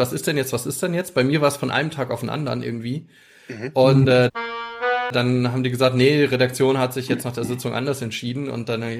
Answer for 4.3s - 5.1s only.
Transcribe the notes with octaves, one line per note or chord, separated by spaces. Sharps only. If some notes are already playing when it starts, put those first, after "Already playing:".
A#3
B3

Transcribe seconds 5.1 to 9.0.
dann haben die gesagt, nee, die Redaktion hat sich jetzt nach der Sitzung anders entschieden. Und dann